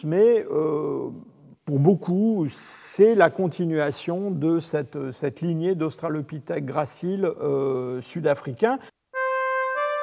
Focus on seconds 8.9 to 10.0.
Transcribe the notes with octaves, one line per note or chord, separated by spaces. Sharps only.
C5
D5